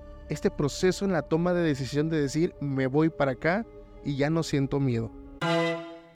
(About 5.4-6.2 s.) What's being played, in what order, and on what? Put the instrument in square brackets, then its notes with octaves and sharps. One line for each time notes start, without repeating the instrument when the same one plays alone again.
[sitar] E3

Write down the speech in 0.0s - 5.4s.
este proceso en la toma de decisión de decir, me voy para acá y ya no siento miedo.